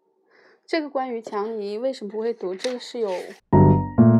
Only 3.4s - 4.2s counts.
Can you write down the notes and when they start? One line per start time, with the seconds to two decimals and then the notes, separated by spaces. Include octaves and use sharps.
3.53 G1 G2 F#3 A#5
3.98 A#2 A3